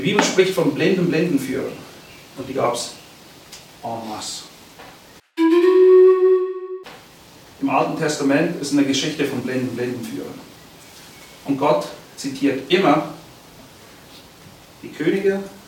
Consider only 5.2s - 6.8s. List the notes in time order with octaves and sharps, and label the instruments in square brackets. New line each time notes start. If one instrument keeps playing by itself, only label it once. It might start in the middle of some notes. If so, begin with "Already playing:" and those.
[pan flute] E4
F4
F#4